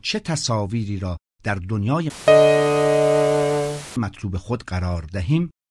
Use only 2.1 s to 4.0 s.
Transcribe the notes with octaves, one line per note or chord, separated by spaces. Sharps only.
D3 D#5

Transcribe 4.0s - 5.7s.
مطلوب خود قرار دهیم